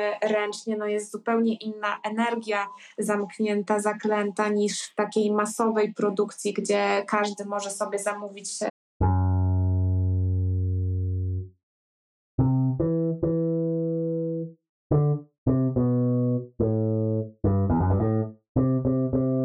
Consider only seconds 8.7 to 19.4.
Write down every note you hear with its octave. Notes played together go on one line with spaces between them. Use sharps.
F#2
C3
E3
E3
D3
C3
B2
A2
G2
E2
F#2
G2
A2
C3
C3
C3